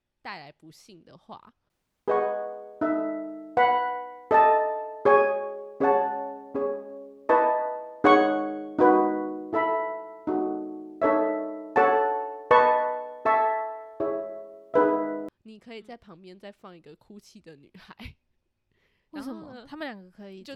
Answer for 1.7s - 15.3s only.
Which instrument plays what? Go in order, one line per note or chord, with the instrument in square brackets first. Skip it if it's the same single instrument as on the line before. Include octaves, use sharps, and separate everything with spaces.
[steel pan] G#4 B4 D#5 F#5 C#6
D#4 A4 E5
B4 F#5 B5
A4 D#5 A5
G#4 C#5 G#5
C#4 G#4 C#5 F#5 A5
C#4 G#4 C#5
E4 B4 D#5 A5 C#6
D#4 G#4 C#5 F#5 C#6
D#4 F#4 B4
E4 A4 E5 B5
D#4 F#4 A4
D#4 A4 C#5 E5
A4 C#5 F#5 A5
B4 D#5 A5 C#6
A4 E5 A5 C#6
E4 G#4 C#5 E5
D#4 G#4 B4 E5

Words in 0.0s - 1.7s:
带来不幸的话，